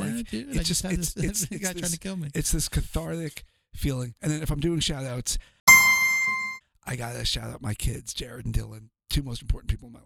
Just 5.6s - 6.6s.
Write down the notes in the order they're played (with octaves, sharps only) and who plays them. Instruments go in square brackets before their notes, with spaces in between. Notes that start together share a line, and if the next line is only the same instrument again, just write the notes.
[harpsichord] C6